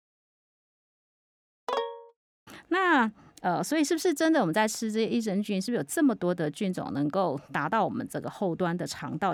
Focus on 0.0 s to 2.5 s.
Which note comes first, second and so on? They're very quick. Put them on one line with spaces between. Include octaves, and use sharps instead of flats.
B4 C#5 A#4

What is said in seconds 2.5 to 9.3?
那呃，所以是不是真的我们在吃这些益生菌，是不是有这么多的菌种能够达到我们这个后端的肠道？